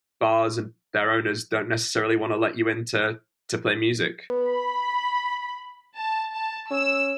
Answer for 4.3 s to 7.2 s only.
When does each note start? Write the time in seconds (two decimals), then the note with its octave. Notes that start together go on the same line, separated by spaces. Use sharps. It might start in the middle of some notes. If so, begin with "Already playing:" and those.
Already playing: B3
4.47 B5
5.97 A5
6.33 A5
6.71 C#4 E6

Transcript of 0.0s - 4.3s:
bars and their owners don't necessarily want to let you in to, play music.